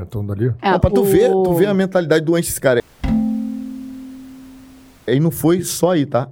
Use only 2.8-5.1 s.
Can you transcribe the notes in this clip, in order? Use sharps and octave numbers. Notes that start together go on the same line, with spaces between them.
A3 C4